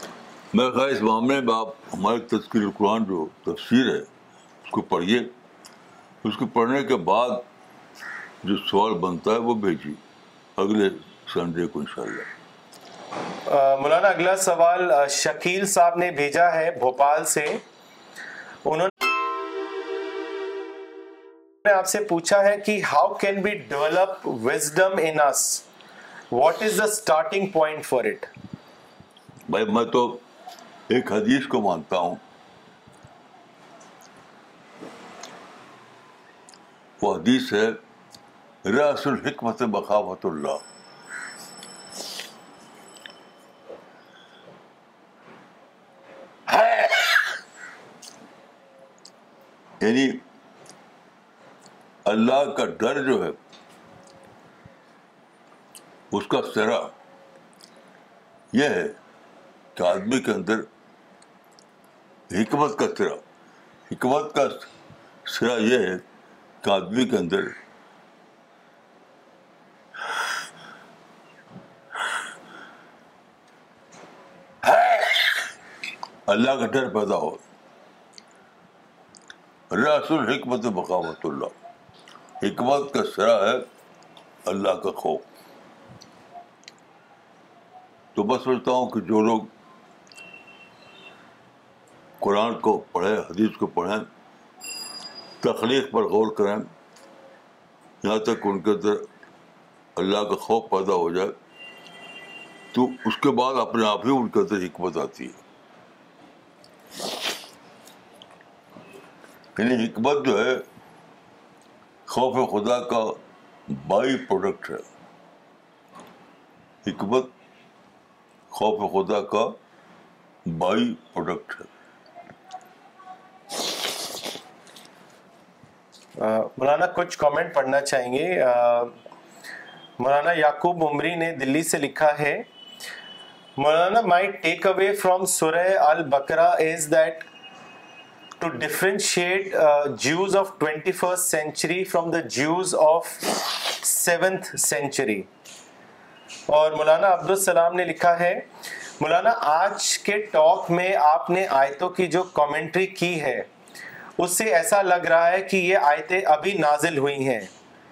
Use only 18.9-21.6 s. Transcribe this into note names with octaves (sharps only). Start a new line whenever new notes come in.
E4 G4 A#4 C6 E6